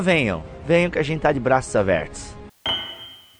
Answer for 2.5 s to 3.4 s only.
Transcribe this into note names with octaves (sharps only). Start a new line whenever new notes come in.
F#7 G7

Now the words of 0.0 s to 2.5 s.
venham. Venham que a gente tá de braços abertos.